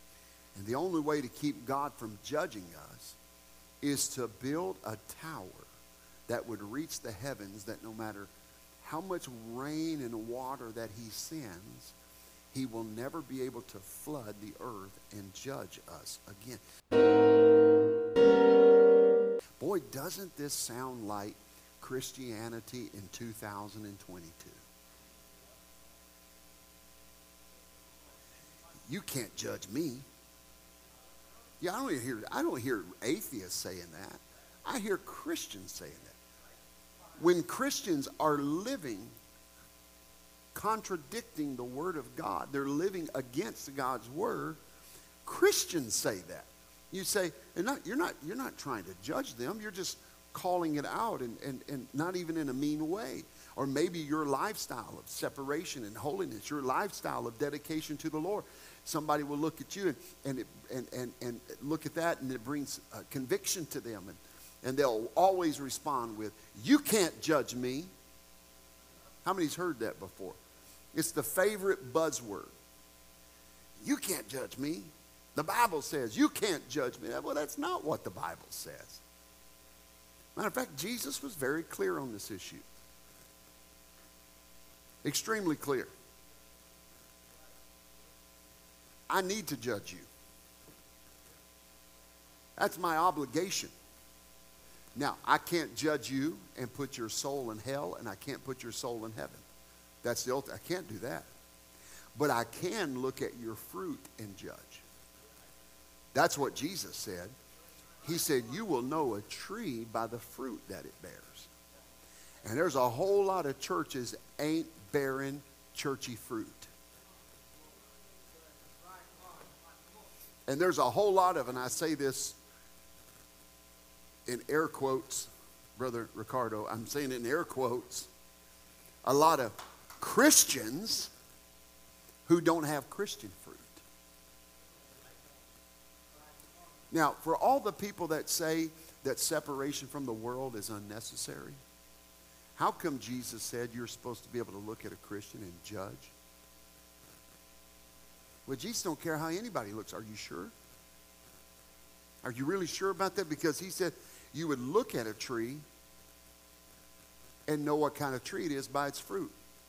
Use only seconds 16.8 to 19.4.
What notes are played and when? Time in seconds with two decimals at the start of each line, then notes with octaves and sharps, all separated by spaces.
16.91 A2 C4 D#4 F#4 A#4 B4
18.16 G3 A#3 B3 C#4 A#4 B4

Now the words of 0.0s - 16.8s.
And the only way to keep God from judging us is to build a tower that would reach the heavens that no matter how much rain and water that he sends, he will never be able to flood the earth and judge us again.